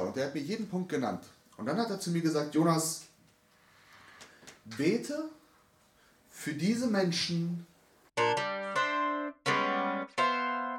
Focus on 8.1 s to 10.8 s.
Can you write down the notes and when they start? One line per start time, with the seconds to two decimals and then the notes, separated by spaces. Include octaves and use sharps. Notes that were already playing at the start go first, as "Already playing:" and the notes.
8.17 A#2 D4
8.37 G3
8.76 D4 C5 E5
9.46 G3 G#3 B3 C#4
10.18 B3 C5 E5 F5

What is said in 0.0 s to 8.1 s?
Und er hat mir jeden Punkt genannt. Und dann hat er zu mir gesagt, Jonas, bete für diese Menschen,